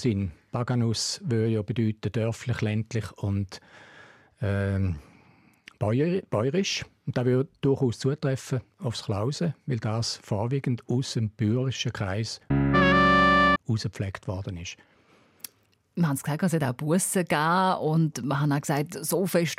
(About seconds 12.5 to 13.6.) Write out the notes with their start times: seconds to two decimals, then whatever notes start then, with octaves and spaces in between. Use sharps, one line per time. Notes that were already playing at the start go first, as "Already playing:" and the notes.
Already playing: C#2 C#3
12.74 F#3 D5
12.83 C#5
12.92 D5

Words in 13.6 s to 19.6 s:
ausgepflegt worden ist. Wir haben es gesagt, es hat auch Bussen gegeben und wir haben auch gesagt, so fest